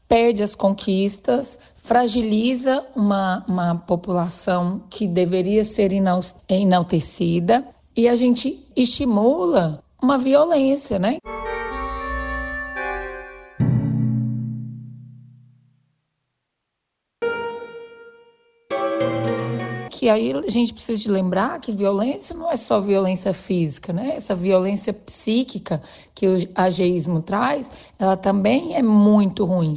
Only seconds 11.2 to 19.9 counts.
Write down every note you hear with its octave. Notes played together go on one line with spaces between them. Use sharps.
F1 G3 A#3 A4 C#6
G4 A4 A#4 C#6 G6
A1 C4 C#5 D6
A#1 D5
F#1
F#4 G4 C5 D5 G#5
B2 D#3 A3 C#4
A#4
E4 G4 C#5
D#2 A#2 C5
A#3 A#4
B2
F#4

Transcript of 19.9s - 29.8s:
Que aí a gente precisa de lembrar que violência não é só violência física, né? Essa violência psíquica que o ageísmo traz, ela também é muito ruim.